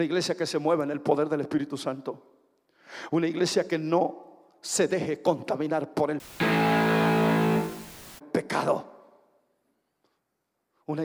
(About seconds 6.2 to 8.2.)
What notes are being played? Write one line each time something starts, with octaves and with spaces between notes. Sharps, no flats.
E3 A3